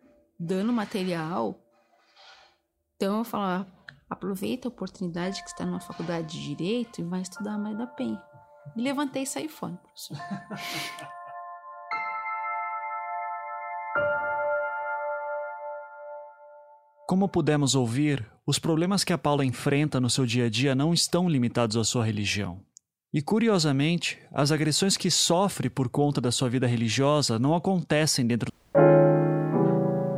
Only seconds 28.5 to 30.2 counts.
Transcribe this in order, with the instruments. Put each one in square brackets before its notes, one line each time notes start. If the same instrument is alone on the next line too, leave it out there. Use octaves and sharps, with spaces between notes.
[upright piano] D#3 G#3 C#4 F4 A4 [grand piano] C#5
[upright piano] C#3 E3 G3 B3